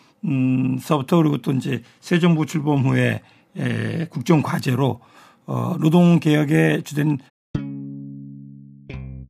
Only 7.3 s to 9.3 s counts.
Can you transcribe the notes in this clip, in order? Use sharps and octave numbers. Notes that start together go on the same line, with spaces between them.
C#3 G#3 C#4
C2 C3